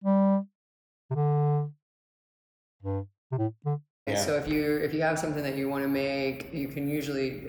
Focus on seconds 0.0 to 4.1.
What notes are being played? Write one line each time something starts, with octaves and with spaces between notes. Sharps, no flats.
G3
C3
D3
G2
C3
A2
D3